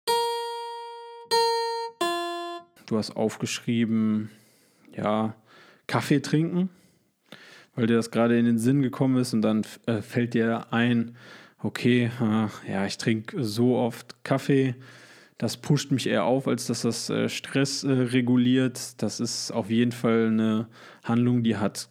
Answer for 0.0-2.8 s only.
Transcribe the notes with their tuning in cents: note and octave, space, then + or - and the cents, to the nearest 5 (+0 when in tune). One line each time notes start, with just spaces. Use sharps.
A#4 +10
A#4 -15
F4 -20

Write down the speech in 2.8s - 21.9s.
du hast aufgeschrieben, ja, Kaffee trinken, weil dir das gerade in den Sinn gekommen ist und dann äh, fällt dir ein, okay, äh, ja, ich trinke so oft Kaffee, das pusht mich eher auf, als dass das äh, Stress äh, reguliert. Das ist auf jeden Fall eine Handlung, die hat